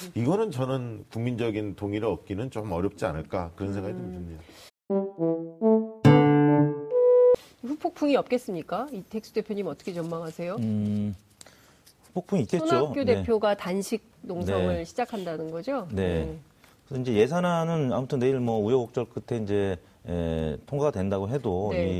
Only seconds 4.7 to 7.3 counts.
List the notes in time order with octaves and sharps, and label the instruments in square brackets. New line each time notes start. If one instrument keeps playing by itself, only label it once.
[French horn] G3
E3
A3
[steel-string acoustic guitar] D3 [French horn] B3
[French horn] D4
B4